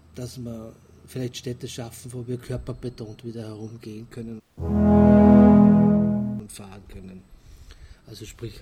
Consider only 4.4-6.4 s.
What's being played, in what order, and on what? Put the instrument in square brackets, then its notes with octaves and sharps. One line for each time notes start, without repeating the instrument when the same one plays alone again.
[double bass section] E2 B2 G#3